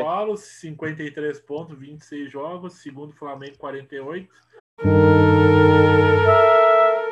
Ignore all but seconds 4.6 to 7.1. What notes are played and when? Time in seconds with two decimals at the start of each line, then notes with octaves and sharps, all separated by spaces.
4.84 G2 D#3 A4 A#4
6.27 E5